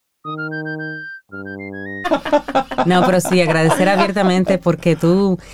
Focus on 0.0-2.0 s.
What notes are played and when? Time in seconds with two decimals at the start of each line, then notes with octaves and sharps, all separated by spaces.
0.25 D#3 D#6
0.38 F6
0.51 G6
0.65 G6
0.79 G6
1.32 G2 F6
1.45 G6
1.59 C7
1.73 G#6
1.86 A#6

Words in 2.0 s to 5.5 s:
No, pero sí, agradecer abiertamente porque tú